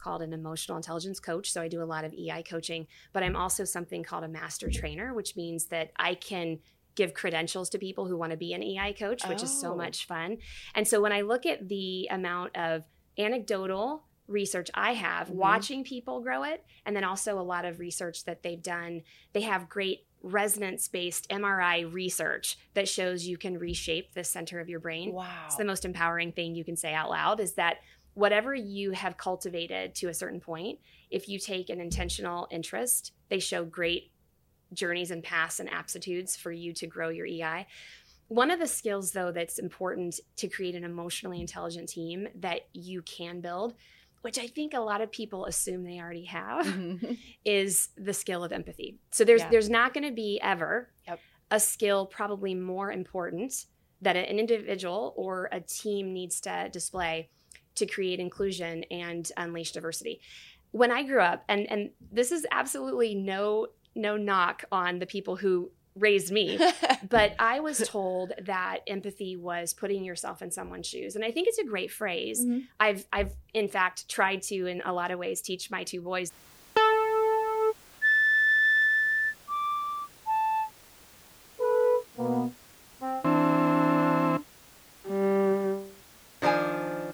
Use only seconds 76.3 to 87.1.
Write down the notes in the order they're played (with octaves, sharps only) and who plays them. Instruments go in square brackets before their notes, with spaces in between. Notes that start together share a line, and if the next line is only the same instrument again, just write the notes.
[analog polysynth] A4
[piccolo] A6
D6
A5
[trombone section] A4 B4
B2 A#3 B3
[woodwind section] C4
[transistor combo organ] E3 C4 [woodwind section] D4
[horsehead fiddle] G3
[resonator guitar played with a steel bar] D#3 F3 D4 C5 G#5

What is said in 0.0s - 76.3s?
called an emotional intelligence coach. So I do a lot of EI coaching, but I'm also something called a master trainer, which means that I can give credentials to people who want to be an EI coach, which oh. is so oh. much fun. And so when I look at the amount of anecdotal research I have, mm-hmm. watching people grow it, and then also a lot of research that they've done. They have great resonance based MRI research that shows you can reshape the center of your brain. Wow. It's the most empowering thing you can say out loud is that whatever you have cultivated to a certain point, if you take an intentional interest, they show great journeys and paths and aptitudes for you to grow your EI. One of the skills, though, that's important to create an emotionally intelligent team that you can build which I think a lot of people assume they already have, mm-hmm. is the skill of empathy. So there's yeah. there's not going to be ever yep. a skill probably more important that an individual or a team needs to display to create inclusion and unleash diversity. When I grew up, and and this is absolutely no no knock on the people who raised me but i was told that empathy was putting yourself in someone's shoes and i think it's a great phrase mm-hmm. i've i've in fact tried to in a lot of ways teach my two boys